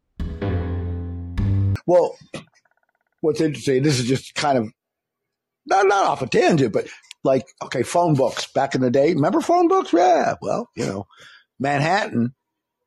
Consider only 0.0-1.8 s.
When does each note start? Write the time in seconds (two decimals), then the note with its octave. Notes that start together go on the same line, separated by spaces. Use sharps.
0.20 E2
0.41 G2
0.48 F2
1.37 G2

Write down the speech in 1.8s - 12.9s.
Well, what's interesting, this is just kind of not, not off a tangent, but like, okay, phone books back in the day. Remember phone books? Yeah. Well, you know, Manhattan,